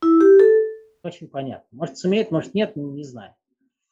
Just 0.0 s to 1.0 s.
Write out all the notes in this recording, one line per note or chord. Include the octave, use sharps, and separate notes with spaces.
E4
G4
A4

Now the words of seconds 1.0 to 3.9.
очень понятно. Может, сумеют, может, нет, не знаю.